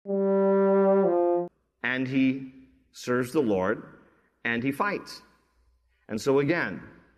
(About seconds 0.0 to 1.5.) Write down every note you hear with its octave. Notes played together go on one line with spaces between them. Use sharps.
G3
F3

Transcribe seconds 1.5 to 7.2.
and he serves the Lord and he fights. And so again,